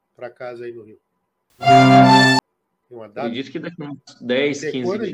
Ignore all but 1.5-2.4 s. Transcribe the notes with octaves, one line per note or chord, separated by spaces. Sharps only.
C3 G3 F5
A5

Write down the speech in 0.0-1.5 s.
para casa aí no Rio?